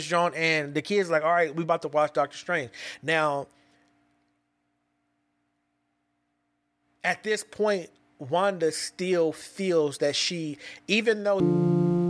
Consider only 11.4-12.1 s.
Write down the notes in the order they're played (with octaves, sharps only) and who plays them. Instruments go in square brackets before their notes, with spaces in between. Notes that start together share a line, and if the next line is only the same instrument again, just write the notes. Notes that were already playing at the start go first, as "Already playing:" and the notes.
Already playing: [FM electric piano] D3 [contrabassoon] F3